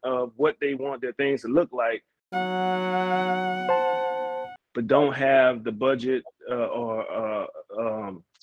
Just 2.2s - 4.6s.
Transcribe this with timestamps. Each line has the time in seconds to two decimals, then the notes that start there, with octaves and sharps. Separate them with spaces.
2.33 F#3 F#5
3.69 C5 A5